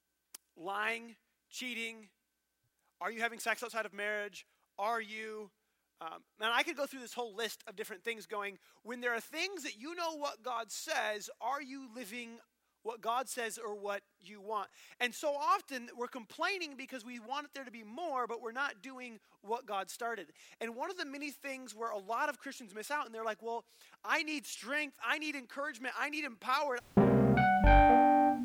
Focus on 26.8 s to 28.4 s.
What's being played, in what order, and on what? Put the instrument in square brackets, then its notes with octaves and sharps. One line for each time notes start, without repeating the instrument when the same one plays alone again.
[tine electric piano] C#2 C3 A#3 [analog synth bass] G3
[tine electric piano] F#5
[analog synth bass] G1 [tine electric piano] D4 G5
[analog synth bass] B3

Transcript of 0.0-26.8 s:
lying, cheating? Are you having sex outside of marriage? Are you. Um, and I could go through this whole list of different things going, when there are things that you know what God says, are you living what God says or what you want. And so often we're complaining because we want there to be more, but we're not doing what God started. And one of the many things where a lot of Christians miss out, and they're like, well, I need strength, I need encouragement, I need empowered.